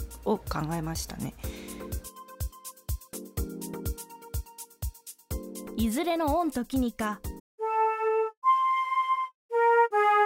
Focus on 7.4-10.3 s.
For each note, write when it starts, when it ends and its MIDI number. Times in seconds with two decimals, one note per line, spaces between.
7.60 8.27 69
8.44 9.25 84
9.51 9.84 70
9.92 10.23 68